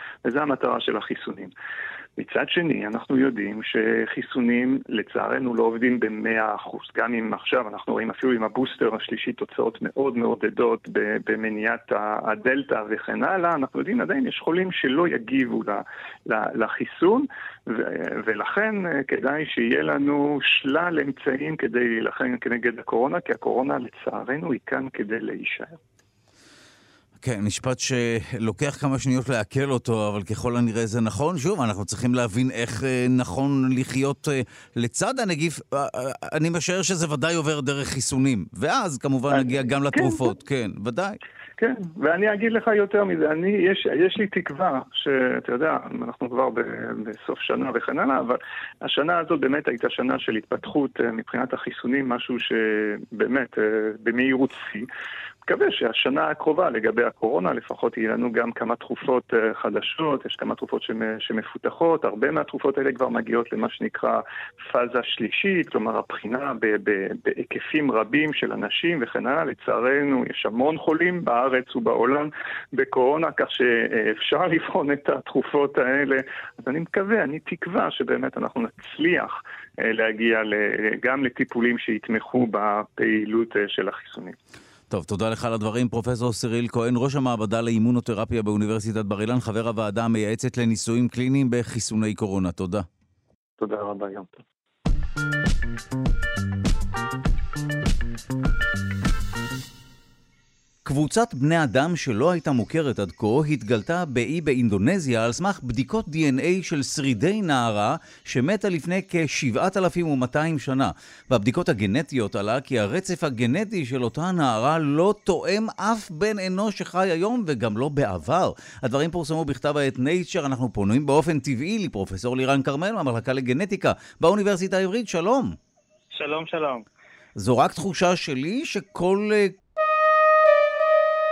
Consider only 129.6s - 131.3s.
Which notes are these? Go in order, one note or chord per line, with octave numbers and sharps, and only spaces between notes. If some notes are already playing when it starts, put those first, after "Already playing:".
D#5
D5
D#5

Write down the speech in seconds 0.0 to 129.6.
וזו המטרה של החיסונים. מצד שני, אנחנו יודעים שחיסונים לצערנו לא עובדים ב-100%. גם אם עכשיו אנחנו רואים אפילו עם הבוסטר השלישי תוצאות מאוד מעודדות במניעת הדלתא וכן הלאה, אנחנו יודעים עדיין יש חולים שלא יגיבו לחיסון, ולכן אה, כדאי שיהיה לנו שלל אמצעים כדי להילחם כנגד הקורונה, כי הקורונה לצערנו היא כאן כדי להישאר. כן, משפט שלוקח כמה שניות לעכל אותו, אבל ככל הנראה זה נכון. שוב, אנחנו צריכים להבין איך אה, נכון לחיות אה, לצד הנגיף. אה, אני משער שזה ודאי עובר דרך חיסונים, ואז כמובן נגיע גם כן, לתרופות. כן, כן ודאי. כן, ואני אגיד לך יותר מזה, אני, יש, יש לי תקווה שאתה יודע, אנחנו כבר ב, בסוף שנה וכן הלאה, אבל השנה הזאת באמת הייתה שנה של התפתחות מבחינת החיסונים, משהו שבאמת במהירות שיא. מקווה שהשנה הקרובה לגבי הקורונה לפחות יהיה לנו גם כמה תרופות אה, חדשות, יש כמה תרופות שמפותחות, הרבה מהתרופות האלה כבר מגיעות למה שנקרא פאזה שלישית, כלומר הבחינה בהיקפים רבים של אנשים וכן הלאה, לצערנו יש המון חולים בארץ ובעולם בקורונה, כך שאפשר לבחון את התרופות האלה, אז אני מקווה, אני תקווה שבאמת אנחנו נצליח אה, להגיע גם לטיפולים שיתמכו בפעילות אה, של החיסונים. טוב, תודה לך על הדברים. פרופסור סיריל כהן, ראש המעבדה לאימונותרפיה באוניברסיטת בר אילן, חבר הוועדה המייעצת לניסויים קליניים בחיסוני קורונה. תודה. תודה רבה, יום טוב. קבוצת בני אדם שלא הייתה מוכרת עד כה התגלתה באי באינדונזיה על סמך בדיקות DNA של שרידי נערה שמתה לפני כ-7,200 שנה. בבדיקות הגנטיות עלה כי הרצף הגנטי של אותה נערה לא תואם אף בן אנוש שחי היום וגם לא בעבר. הדברים פורסמו בכתב העת נייצ'ר, אנחנו פונים באופן טבעי לפרופסור לירן כרמל מהמחלקה לגנטיקה באוניברסיטה העברית, שלום. שלום, שלום. זו רק תחושה שלי שכל אה,